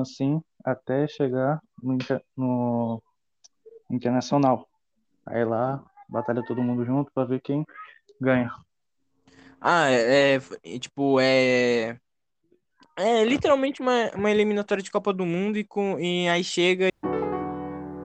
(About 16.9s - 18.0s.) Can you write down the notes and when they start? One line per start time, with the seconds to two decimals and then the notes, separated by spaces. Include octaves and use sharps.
17.03 E2 D3 F#3 B3 D4 F#4
17.13 A4
17.22 G#4
17.32 F#4
17.41 D3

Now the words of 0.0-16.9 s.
assim até chegar no, no internacional. Aí lá batalha todo mundo junto pra ver quem ganha. Ah, é, é, é, tipo, é. É literalmente uma, uma eliminatória de Copa do Mundo e, com, e aí chega